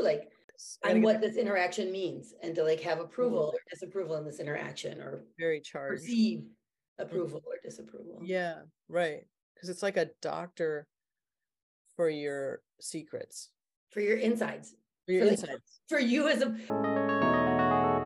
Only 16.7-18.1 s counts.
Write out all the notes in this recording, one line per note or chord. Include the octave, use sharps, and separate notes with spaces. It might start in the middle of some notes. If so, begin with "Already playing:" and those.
Already playing: A2 G#3 C#4 A4
D#5
C#5
C#5
E2 B2 A3 D#4 C#5
D#5
F#4
F#4
G#4
A4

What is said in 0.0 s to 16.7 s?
like on what this interaction means and to like have approval or disapproval in this interaction or very charged. perceive Mm-hmm. approval or disapproval Yeah, right. Because it's like a doctor for your secrets, for your insides, for your For insights. for you as a